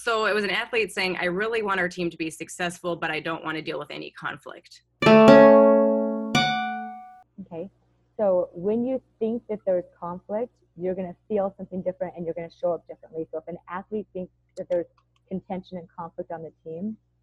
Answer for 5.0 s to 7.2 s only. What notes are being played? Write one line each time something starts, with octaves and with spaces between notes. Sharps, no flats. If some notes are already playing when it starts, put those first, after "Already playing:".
A3 D5
C#4
F#5 D6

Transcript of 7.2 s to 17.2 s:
Okay, so when you think that there's conflict, you're going to feel something different and you're going to show up differently. So if an athlete thinks that there's contention and conflict on the team,